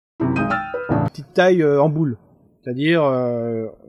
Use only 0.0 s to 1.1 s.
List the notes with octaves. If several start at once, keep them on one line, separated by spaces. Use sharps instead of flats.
F#2 C3 E4
B1 G#3 D#6 G6 D#7
G5 E6 F6 A6
B4
E1 A1 A2 C#3 E3 D4